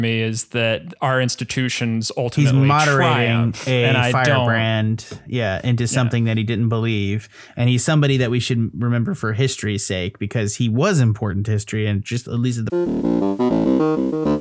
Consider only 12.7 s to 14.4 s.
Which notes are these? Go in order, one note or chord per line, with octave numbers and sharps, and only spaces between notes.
F3
D#1
A#1
G2
B2
A1
C2
D#3
C2
D#3
D2